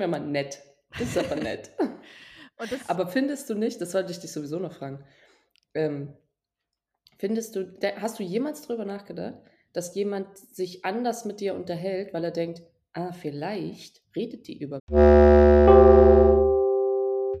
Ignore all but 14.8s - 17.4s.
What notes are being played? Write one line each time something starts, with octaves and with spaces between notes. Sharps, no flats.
D2
G4 C5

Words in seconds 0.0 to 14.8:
mir mal nett. Das ist aber nett. aber findest du nicht, das sollte ich dich sowieso noch fragen, ähm, findest du, hast du jemals drüber nachgedacht, dass jemand sich anders mit dir unterhält, weil er denkt, ah, vielleicht redet die über